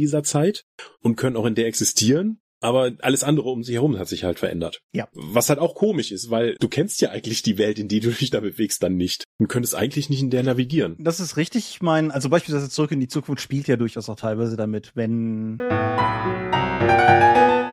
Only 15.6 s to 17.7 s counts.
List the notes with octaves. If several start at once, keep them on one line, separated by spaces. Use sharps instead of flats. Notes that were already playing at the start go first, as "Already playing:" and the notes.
Already playing: B3
A2
B1 B5
F#3
C2 A#5
A#2
G5
F#5
A#2 G5
G#5
B3 G#5
A5